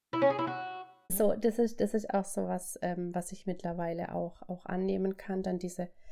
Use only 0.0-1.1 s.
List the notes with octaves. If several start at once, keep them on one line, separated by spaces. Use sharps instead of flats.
E4
C#4
G#4
E4
F#4